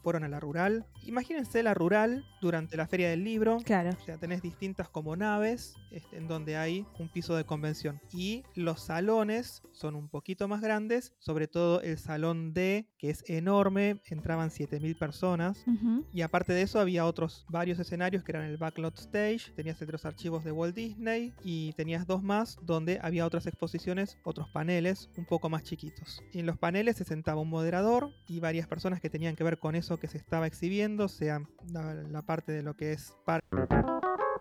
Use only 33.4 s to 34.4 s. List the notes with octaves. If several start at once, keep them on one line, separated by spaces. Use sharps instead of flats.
F#2 C3
A1 A#2 C#3 F5 G#5
C4 E4
F#4 D#5
G#4 A4 C5 C#5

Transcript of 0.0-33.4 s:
fueron a la rural, imagínense la rural durante la feria del libro. Claro. O sea, tenés distintas como naves este, en donde hay un piso de convención. Y los salones son un poquito más grandes, sobre todo el salón D, que es enorme, entraban 7000 personas. Ujú. Y aparte de eso había otros varios escenarios que eran el Backlot Stage, tenías los archivos de Walt Disney y tenías dos más donde había otras exposiciones, otros paneles un poco más chiquitos. Y en los paneles se sentaba un moderador y varias personas que tenían que ver con eso que se estaba exhibiendo, sea la, la parte de lo que es